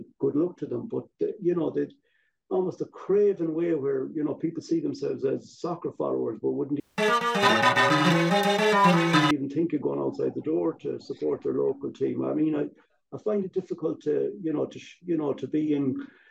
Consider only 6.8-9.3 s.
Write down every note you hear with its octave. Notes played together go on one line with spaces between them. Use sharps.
G#3
A#3
A#3
G3
A#2
G#2
A#2
A#2
C#3
F3
E3
G3
G3
G#3
G3
F3
E3
C#3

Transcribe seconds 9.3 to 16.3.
even think of going outside the door to support their local team. I mean i, I find it difficult to you know to you know to be in